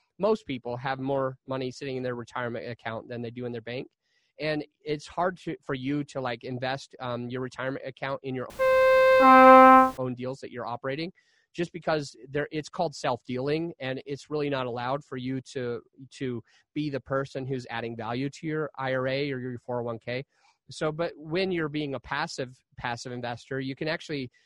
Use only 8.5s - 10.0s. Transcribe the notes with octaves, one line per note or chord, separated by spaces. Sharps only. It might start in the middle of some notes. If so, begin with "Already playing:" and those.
C5
C4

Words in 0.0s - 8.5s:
most people have more money sitting in their retirement account than they do in their bank. And it's hard to, for you to like invest um, your retirement account in your